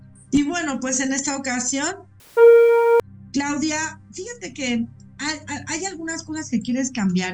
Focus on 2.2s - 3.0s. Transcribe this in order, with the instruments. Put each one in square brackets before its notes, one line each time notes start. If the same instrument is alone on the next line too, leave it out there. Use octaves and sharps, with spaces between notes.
[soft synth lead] A#4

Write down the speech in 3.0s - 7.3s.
Claudia, fíjate que hay, algunas cosas que quieres cambiar.